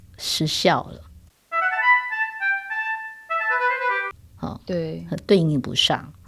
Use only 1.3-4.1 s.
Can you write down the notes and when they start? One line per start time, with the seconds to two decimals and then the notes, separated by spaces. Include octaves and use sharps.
1.52 E5
1.61 F#5
1.72 A5
1.82 B5
2.11 A5
2.41 G5
2.70 A5
3.30 E5
3.40 A5
3.50 B4
3.60 B4
3.70 C5
3.80 B4
3.90 G4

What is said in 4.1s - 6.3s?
哦，对，对应不上。